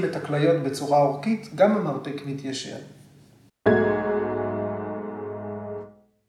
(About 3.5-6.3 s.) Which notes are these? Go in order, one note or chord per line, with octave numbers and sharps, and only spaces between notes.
B1 G#2 G#3 A3 F#4 G#6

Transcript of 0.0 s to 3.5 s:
את הכליות בצורה אורכית, גם המרפק מתיישר,